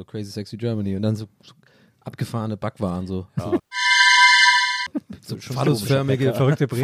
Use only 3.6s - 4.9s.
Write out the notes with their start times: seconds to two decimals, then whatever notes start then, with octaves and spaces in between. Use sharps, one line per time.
3.70 B5 G6 A6 C7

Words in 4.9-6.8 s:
so schon phallusförmige, komischer Verrückte Brezel.